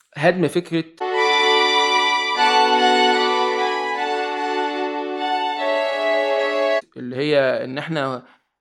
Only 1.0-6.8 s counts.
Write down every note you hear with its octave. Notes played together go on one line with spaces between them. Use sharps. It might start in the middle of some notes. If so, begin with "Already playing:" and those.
Already playing: D4 F#4 A4
B5 D6
B3 D4 F#4 A4 F#5 A5
F#5 A5
B5 D6
G#5 B5
D4 F#4 A4 F#5 A5
F#5 A5
F#5 A5
D4 G#4 C#5 E5
C#5 E5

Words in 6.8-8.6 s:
اللي هي إن إحنا